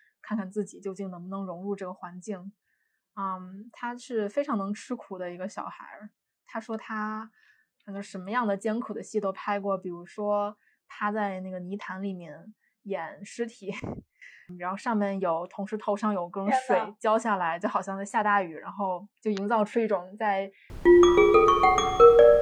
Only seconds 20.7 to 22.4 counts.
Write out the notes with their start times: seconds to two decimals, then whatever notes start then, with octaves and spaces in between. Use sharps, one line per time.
20.85 F4
21.03 D6
21.17 G#4
21.34 A4
21.48 C#6
21.63 F#5
21.78 D6
22.00 A#4
22.19 D5